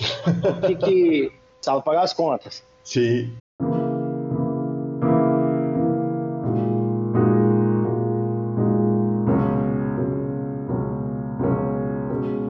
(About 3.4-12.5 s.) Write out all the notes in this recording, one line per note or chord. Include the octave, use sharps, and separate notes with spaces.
C#3 E3 A#3 E4
C#3 E3 A#3 E4
C#3 E3 A#3 E4
C#3 E3 A#3 E4
A#2 G#3 D#4 F#4
A#2 G#3 D#4 F#4
A#2 G#3 D#4 F#4
A#2 G#3 D#4 F#4
C#2 B2 F#3 C#4
C#2 B2 F#3 C#4
C#2 B2 F#3 C#4
C#2 B2 F#3 C#4
B2 G#3 C#4 G#4